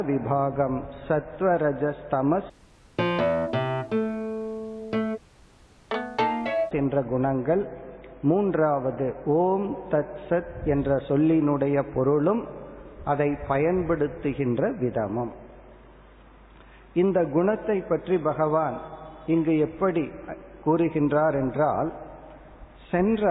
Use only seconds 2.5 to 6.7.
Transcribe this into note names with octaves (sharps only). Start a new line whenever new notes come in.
F3
E2
C3
A3
A3
A3 B3
A#3 D#4 F4 A4
E4 C#5 E5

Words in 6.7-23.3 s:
என்ற குணங்கள். மூன்றாவது ஓம் தத் சத் என்ற சொல்லினுடைய பொருளும் அதை பயன்படுத்துகின்ற விதமும். இந்த குணத்தை பற்றி பகவான் இங்கு எப்படி கூறுகின்றார் என்றால் சென்ற